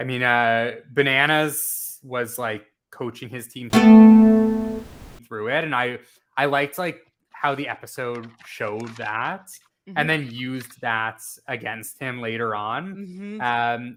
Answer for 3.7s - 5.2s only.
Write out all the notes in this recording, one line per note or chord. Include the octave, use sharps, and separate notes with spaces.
A3 B3 A4